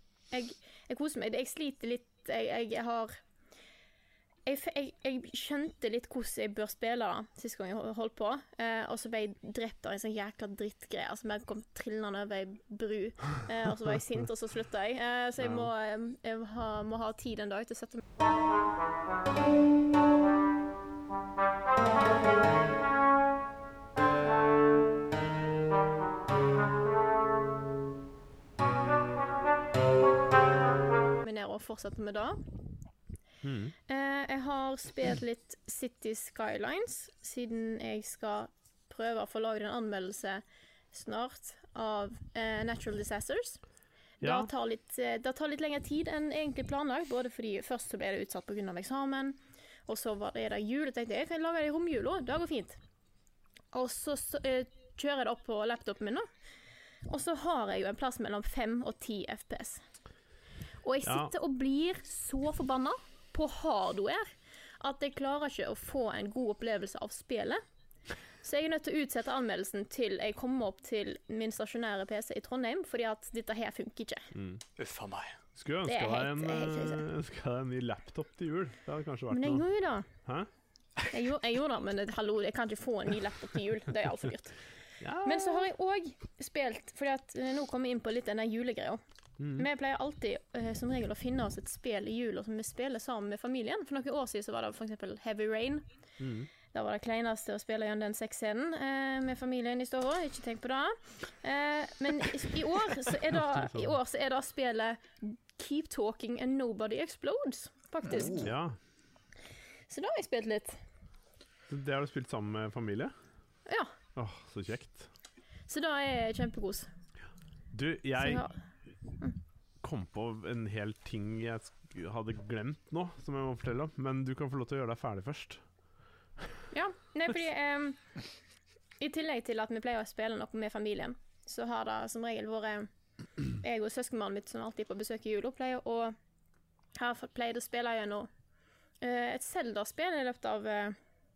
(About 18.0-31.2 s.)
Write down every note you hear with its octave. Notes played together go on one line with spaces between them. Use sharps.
A3 D#4
G#3
E3
F#3
C#4
D4
F#3 D4
G3
G3
G3
C4
A#3
A3
C#4
A#3
A3
G#3 C#4
D#3
C#4
C#4
D3 C4
A3
D#3
G3
F#3
C#3 G3
G#3
A3
B2 C#4
D4
C#4
D4
C3
C#4
C#3 C4
B3
A#3